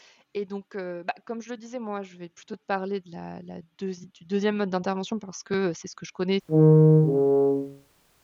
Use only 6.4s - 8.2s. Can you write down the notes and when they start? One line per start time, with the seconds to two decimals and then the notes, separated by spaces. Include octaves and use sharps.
6.51 D#3
7.05 C#3